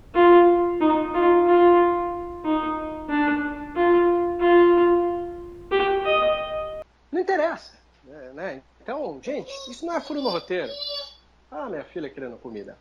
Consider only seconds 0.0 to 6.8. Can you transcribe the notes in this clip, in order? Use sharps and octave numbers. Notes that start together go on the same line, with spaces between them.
F4
D#4
F4
F4
D#4
D4
F4
F4
G4
D#5